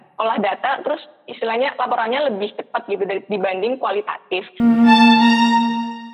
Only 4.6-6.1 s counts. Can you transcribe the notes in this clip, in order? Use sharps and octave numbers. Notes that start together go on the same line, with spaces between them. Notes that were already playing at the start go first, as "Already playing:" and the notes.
Already playing: A#3
A5
A#5